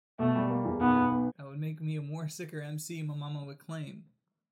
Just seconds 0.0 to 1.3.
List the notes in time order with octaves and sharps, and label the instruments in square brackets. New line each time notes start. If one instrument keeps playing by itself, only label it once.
[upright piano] B2 [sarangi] A3
[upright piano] G3
A#3
E2
[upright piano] B1 [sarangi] B3
[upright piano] B1
B3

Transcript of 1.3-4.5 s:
That would make me a more sicker MC my mama would claim.